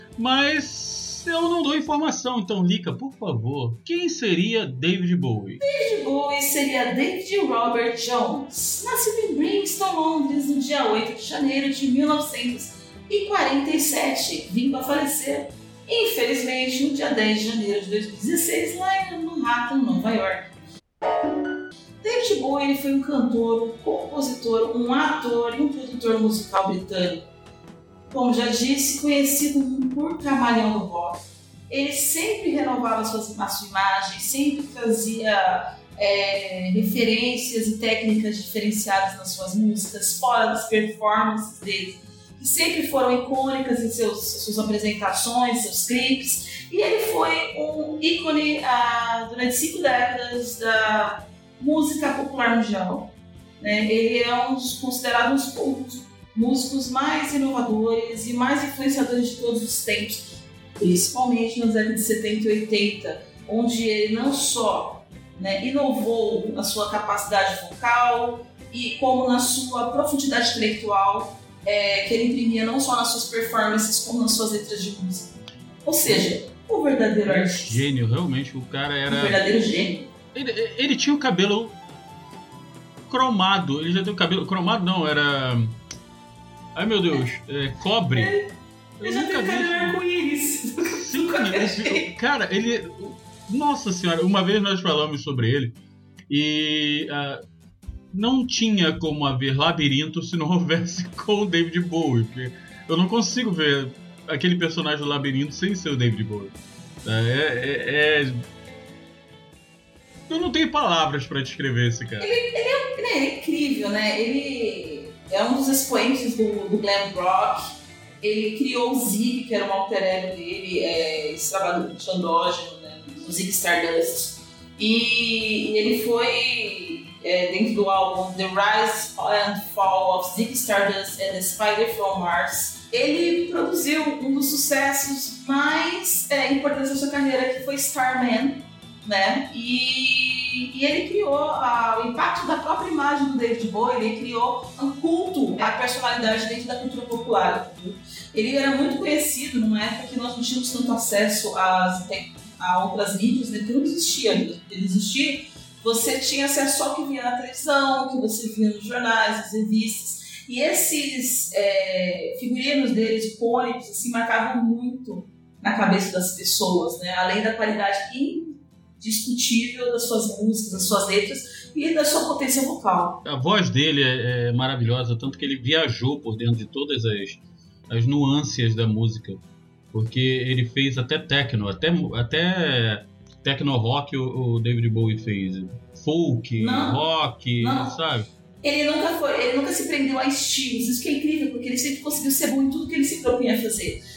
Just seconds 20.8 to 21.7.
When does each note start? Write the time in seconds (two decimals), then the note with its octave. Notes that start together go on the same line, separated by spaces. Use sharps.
21.02 A4 C#5 D#5 F5 F#5 A#5
21.23 D4 F#4
21.44 F#6